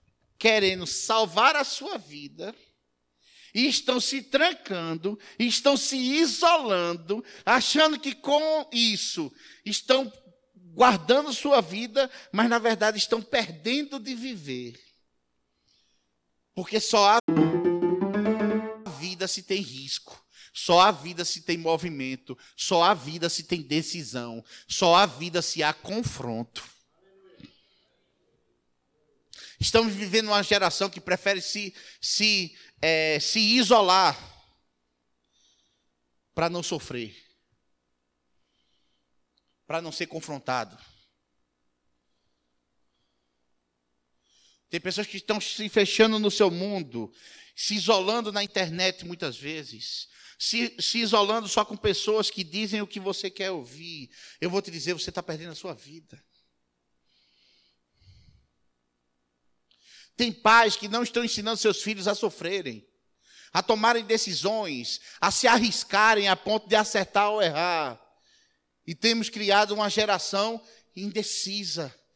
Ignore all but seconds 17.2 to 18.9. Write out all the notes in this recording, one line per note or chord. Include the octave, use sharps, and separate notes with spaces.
E3
D#3
E3
F3
F3
F3
F#3
G3
G#3
A3
G#3
A3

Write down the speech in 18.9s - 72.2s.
vida se tem risco. Só a vida se tem movimento, só a vida se tem decisão, só a vida se há confronto. Estamos vivendo uma geração que prefere se, se, é, se isolar para não sofrer, para não ser confrontado. Tem pessoas que estão se fechando no seu mundo, se isolando na internet muitas vezes, se, se isolando só com pessoas que dizem o que você quer ouvir. Eu vou te dizer, você está perdendo a sua vida. Tem pais que não estão ensinando seus filhos a sofrerem, a tomarem decisões, a se arriscarem a ponto de acertar ou errar. E temos criado uma geração indecisa,